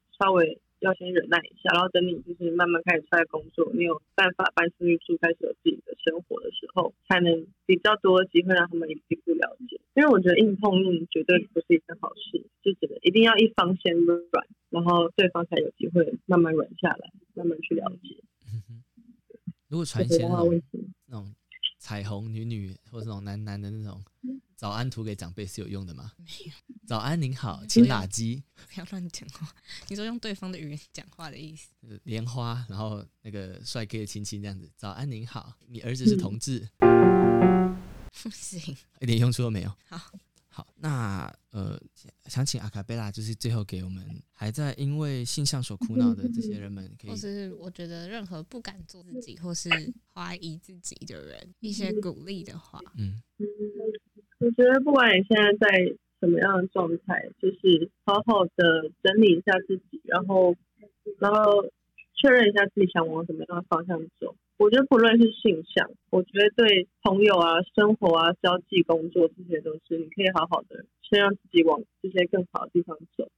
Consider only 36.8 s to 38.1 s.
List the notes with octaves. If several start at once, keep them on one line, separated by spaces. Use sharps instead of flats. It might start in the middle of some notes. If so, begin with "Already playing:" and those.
A#2 F4 G4
F#3
A#2
F#3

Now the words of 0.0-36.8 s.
稍微。要先忍耐一下，然后等你就是慢慢开始出来工作，你有办法搬出去住，开始有自己的生活的时候，才能比较多的机会让他们一步了解。因为我觉得硬碰硬绝对不是一件好事，就觉得一定要一方先软，然后对方才有机会慢慢软下来，慢慢去了解。如果传一些那种彩虹女女或者那种男男的那种。早安图给长辈是有用的吗？没有。早安您好，请打击。不要乱讲话。你说用对方的语言讲话的意思？莲花，然后那个帅哥的亲亲这样子。早安您好，你儿子是同志？